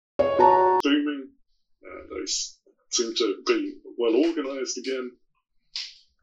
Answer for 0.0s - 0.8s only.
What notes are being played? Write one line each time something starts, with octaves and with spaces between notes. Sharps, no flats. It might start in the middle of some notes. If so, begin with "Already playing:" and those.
C#5
F#4 A5 A#5